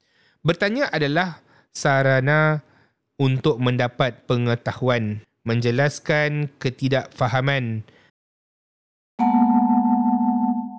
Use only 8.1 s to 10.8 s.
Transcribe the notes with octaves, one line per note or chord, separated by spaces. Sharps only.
G#3 A#3 B3 F#5 A5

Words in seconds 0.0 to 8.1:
Bertanya adalah sarana untuk mendapat pengetahuan, menjelaskan ketidakfahaman